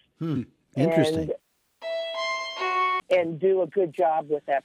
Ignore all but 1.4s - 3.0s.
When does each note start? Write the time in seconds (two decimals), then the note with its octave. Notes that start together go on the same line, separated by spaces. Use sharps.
1.82 E5
2.16 C6
2.57 F#4